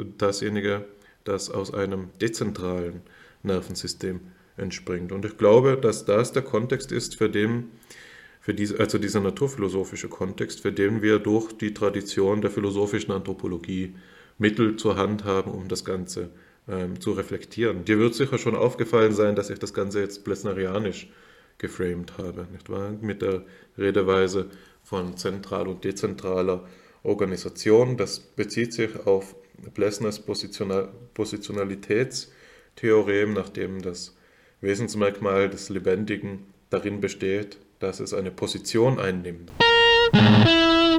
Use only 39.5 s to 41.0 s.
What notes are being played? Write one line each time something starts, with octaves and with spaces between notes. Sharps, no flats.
A#4
A2 G#3
E4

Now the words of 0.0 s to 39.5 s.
dasjenige, das aus einem dezentralen Nervensystem entspringt. Und ich glaube, dass das der Kontext ist, für den für diese, also dieser naturphilosophische Kontext, für den wir durch die Tradition der philosophischen Anthropologie Mittel zur Hand haben, um das Ganze ähm, zu reflektieren. Dir wird sicher schon aufgefallen sein, dass ich das Ganze jetzt plessnerianisch geframed habe, nicht wahr? Mit der Redeweise von zentral und dezentraler Organisation. Das bezieht sich auf Plessners Positional Positionalitätstheorem, nachdem das Wesensmerkmal des Lebendigen darin besteht, dass es eine Position einnimmt.